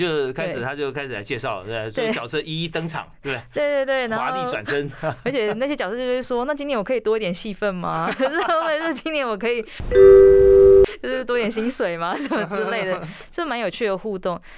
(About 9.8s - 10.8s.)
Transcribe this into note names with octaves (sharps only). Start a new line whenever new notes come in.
G4 B4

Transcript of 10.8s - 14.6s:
就是多点薪水吗？什么之类的， 这蛮有趣的互动。